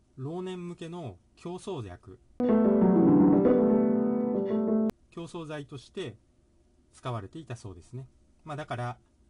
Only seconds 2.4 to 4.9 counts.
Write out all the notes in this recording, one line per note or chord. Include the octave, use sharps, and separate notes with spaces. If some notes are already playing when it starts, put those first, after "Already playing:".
Already playing: B3
A3
G3
F#3
E3
C#3
D3
F#3
G3
B3
A3
A3
G3
A3
A3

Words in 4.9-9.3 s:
競争剤として使われていたそうですね。まあだから、